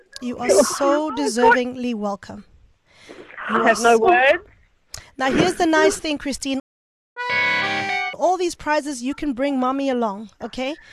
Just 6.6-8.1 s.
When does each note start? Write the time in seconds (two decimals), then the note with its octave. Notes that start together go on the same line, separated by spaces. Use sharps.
7.18 B4
7.30 G#2 C#5
7.62 G4
7.89 F#5